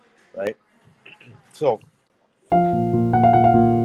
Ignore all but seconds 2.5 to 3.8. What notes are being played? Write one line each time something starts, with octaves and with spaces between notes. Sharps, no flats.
F3 F5
A#2
A#2
A#2 F#5
F5
A#2 F#5
F5
A#2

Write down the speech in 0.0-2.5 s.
right? So